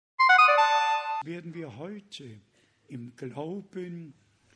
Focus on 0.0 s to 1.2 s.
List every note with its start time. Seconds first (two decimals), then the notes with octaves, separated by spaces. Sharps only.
0.19 C6
0.29 F#5
0.38 D#6
0.48 D5
0.57 A5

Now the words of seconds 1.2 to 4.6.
werden wir heute im Glauben